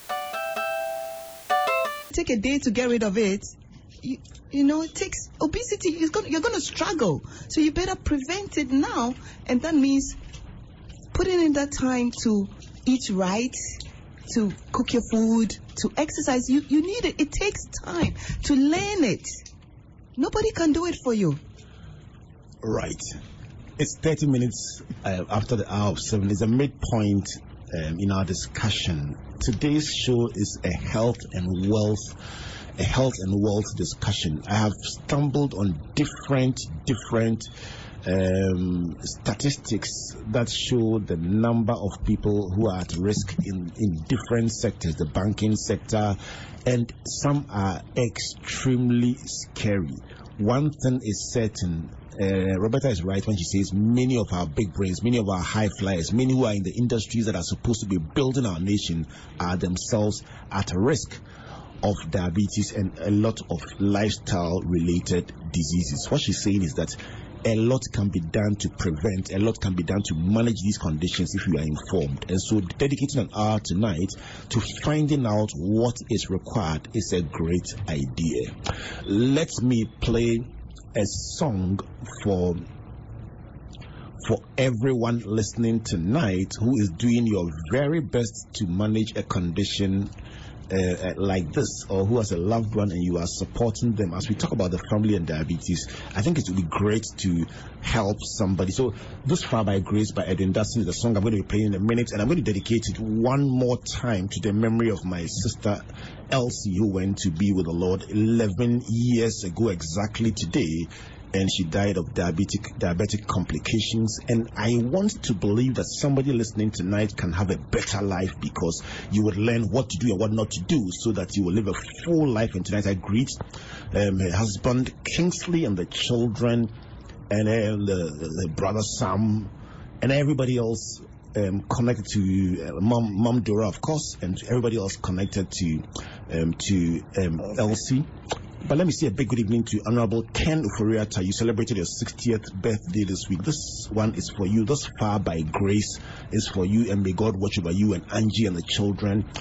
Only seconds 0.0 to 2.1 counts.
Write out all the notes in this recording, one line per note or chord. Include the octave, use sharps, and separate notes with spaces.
D5 F#5
E5 G5
E5 G5
D5 F#5
C5 E5
D5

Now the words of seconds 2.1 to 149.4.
take a day to get rid of it. You, you know, it takes obesity. You're gonna, you're gonna struggle. So you better prevent it now, and that means putting in that time to eat right, to cook your food, to exercise. You you need it. It takes time to learn it. Nobody can do it for you. Right. It's 30 minutes uh, after the hour of 7. It's a midpoint um, in our discussion. Today's show is a health and wealth, a health and wealth discussion. I have stumbled on different, different um, statistics that show the number of people who are at risk in, in different sectors, the banking sector, and some are extremely scary. One thing is certain, uh, Roberta is right when she says many of our big brains, many of our high flyers, many who are in the industries that are supposed to be building our nation are themselves at risk of diabetes and a lot of lifestyle related diseases. What she's saying is that a lot can be done to prevent, a lot can be done to manage these conditions if you are informed. And so dedicating an hour tonight to finding out what is required is a great idea. Let me play a song for for everyone listening tonight who is doing your very best to manage a condition uh, uh, like this or who has a loved one and you are supporting them as we talk about the family and diabetes i think it would be great to help somebody. So this far by grace by edwin Dadson is the song i'm going to be playing in a minute and i'm going to dedicate it one more time to the memory of my sister elsie who went to be with the lord 11 years ago exactly today and she died of diabetic diabetic complications. And I want to believe that somebody listening tonight can have a better life because you would learn what to do and what not to do, so that you will live a full life. And tonight I greet um, her husband Kingsley and the children, and uh, the, the brother Sam, and everybody else um, connected to uh, mom, mom Dora, of course, and everybody else connected to um, to um, Elsie. But let me say a big good evening to Honorable Ken Ofori-Atta. You celebrated your 60th birthday this week. This one is for you. This far by grace is for you, and may God watch over you and Angie and the children.